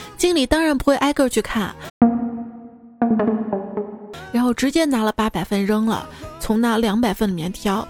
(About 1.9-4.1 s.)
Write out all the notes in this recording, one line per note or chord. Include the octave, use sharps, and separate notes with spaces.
A#3
A#3
A3
G#3
A3
G3
G#3